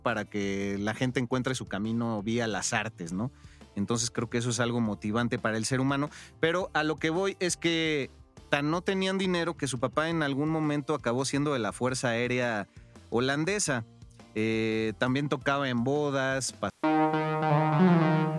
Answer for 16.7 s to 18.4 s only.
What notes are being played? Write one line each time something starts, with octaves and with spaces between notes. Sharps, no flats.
D#3
D#3
D#3
D3
D#3
D3
F#3
F3
E3
D#3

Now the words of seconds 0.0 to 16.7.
para que la gente encuentre su camino vía las artes, ¿no? Entonces creo que eso es algo motivante para el ser humano. Pero a lo que voy es que tan no tenían dinero que su papá en algún momento acabó siendo de la Fuerza Aérea holandesa. Eh, también tocaba en bodas para